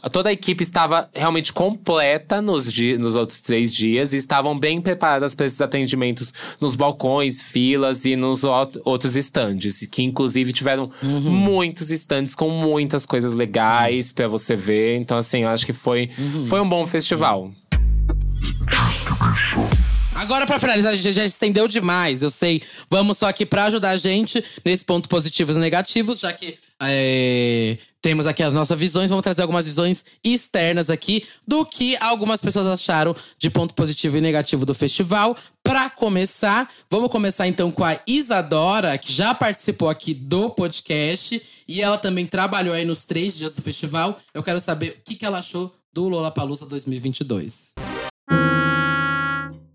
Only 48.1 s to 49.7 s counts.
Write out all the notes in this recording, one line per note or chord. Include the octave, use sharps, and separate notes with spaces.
E2 D#3 C4 C#4